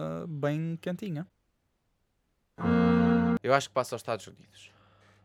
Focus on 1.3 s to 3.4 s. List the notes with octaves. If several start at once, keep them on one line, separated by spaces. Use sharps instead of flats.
F2 A#3